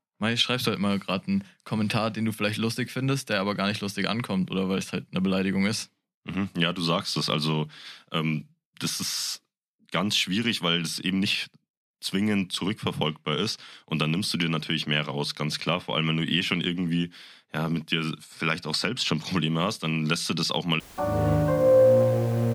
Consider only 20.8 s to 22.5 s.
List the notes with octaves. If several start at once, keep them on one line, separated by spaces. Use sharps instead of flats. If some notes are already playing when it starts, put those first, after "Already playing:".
D#2 G#2 D#3 F#3 D4
A#2 C5